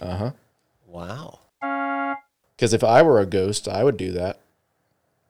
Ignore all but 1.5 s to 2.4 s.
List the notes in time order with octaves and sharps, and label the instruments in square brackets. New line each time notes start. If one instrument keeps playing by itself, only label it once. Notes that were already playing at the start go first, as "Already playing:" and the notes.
[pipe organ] C#4 F5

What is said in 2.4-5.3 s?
Because if I were a ghost, I would do that.